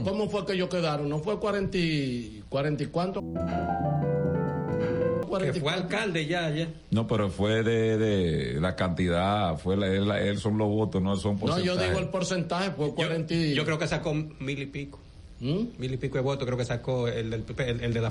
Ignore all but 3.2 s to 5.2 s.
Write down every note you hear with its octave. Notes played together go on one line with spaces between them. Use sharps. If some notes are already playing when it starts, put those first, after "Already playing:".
Already playing: E2
F2 E5
F5
F2
G5
D3 D5
G3 B4
F2
A4
F2
A1 B4
F3
B4
C5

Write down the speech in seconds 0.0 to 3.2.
¿Cómo fue que ellos quedaron? ¿No fue 40 y, 40 y cuánto?